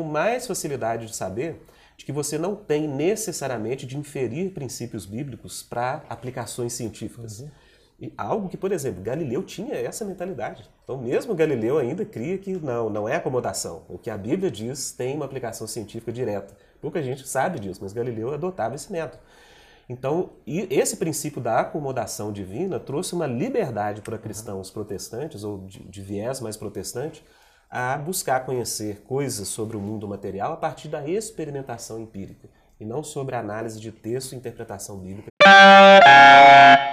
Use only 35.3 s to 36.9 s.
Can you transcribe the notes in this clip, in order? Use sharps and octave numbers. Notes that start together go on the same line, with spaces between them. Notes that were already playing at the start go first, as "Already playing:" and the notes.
D5 G5
F5 G#5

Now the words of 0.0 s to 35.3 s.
mais facilidade de saber de que você não tem necessariamente de inferir princípios bíblicos para aplicações científicas. Uhum. E algo que, por exemplo, Galileu tinha essa mentalidade. Então, mesmo Galileu ainda cria que não, não é acomodação. O que a Bíblia diz tem uma aplicação científica direta. Pouca gente sabe disso, mas Galileu adotava esse método. Então, esse princípio da acomodação divina trouxe uma liberdade para cristãos protestantes, ou de, de viés mais protestante, a buscar conhecer coisas sobre o mundo material a partir da experimentação empírica e não sobre análise de texto e interpretação bíblica